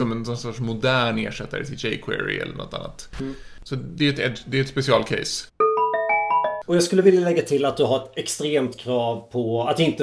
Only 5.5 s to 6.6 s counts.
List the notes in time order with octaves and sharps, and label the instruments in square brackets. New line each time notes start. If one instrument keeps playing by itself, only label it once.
[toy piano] A4
B5
E5
G#5
B5
D#5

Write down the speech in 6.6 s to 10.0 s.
Och jag skulle vilja lägga till att du har ett extremt krav på att inte